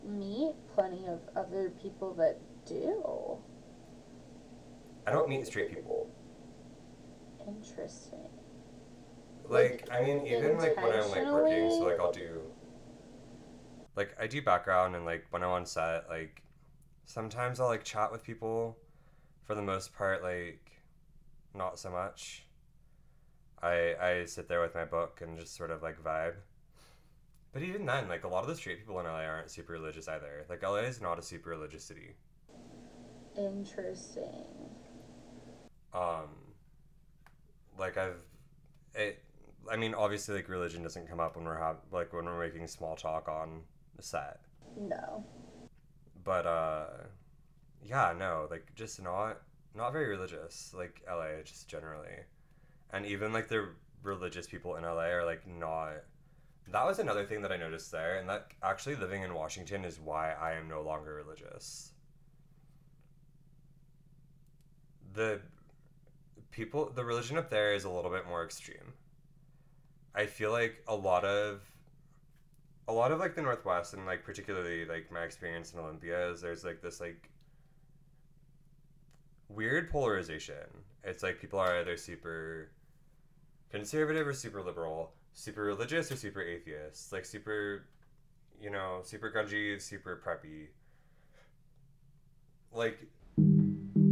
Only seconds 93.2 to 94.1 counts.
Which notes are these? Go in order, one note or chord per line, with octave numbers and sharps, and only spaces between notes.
G#2 D#3 G3
D#3 G3